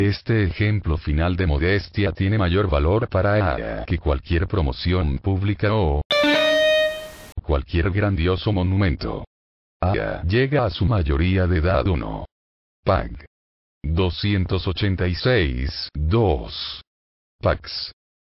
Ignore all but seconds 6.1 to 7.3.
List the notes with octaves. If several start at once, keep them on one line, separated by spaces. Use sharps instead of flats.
D5
D4
D#5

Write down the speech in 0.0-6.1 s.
Este ejemplo final de modestia tiene mayor valor para Aya que cualquier promoción pública o